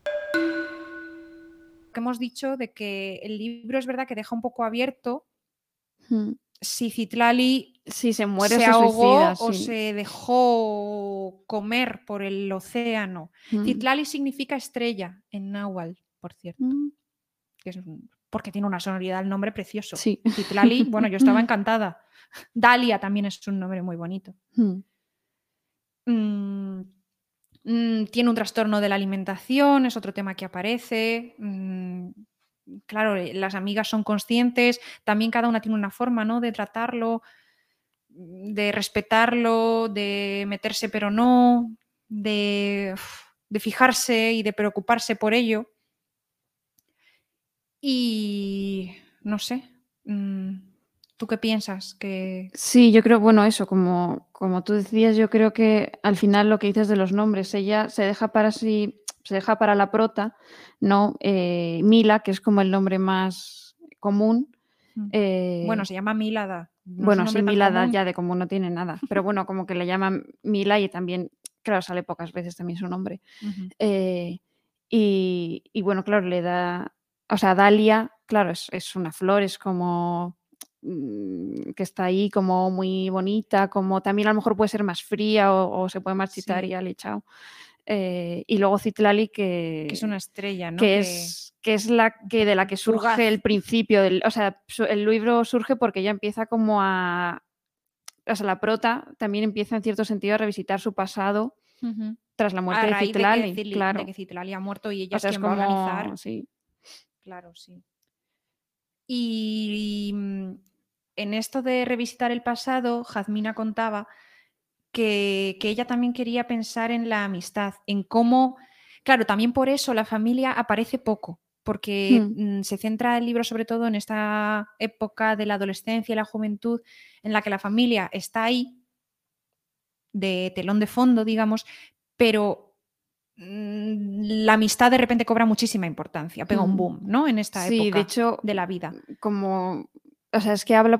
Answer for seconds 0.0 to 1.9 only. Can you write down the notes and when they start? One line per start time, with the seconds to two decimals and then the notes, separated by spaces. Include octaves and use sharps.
0.06 D5
0.34 E4 F#6